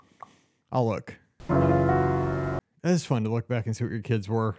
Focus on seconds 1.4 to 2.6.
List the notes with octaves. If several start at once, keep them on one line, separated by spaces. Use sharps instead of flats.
F#1 F#2 C#3 E3 F4
F4
F#4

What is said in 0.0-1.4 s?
I'll look.